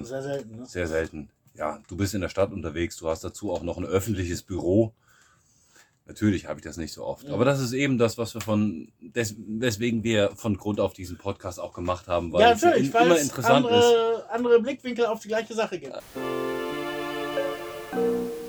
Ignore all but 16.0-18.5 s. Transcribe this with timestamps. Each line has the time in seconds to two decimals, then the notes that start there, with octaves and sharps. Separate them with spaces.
16.15 C3 F4 A4 D5
16.69 D3
17.37 C#5
17.93 B1 C#4 A#4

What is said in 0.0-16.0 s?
Sehr selten, ne? Sehr selten. Ja, du bist in der Stadt unterwegs, du hast dazu auch noch ein öffentliches Büro. Natürlich habe ich das nicht so oft. Ja. Aber das ist eben das, was wir von, des, weswegen wir von Grund auf diesen Podcast auch gemacht haben, weil ja, es ja natürlich, in, weil immer es interessant ist. andere, andere Blickwinkel auf die gleiche Sache gibt.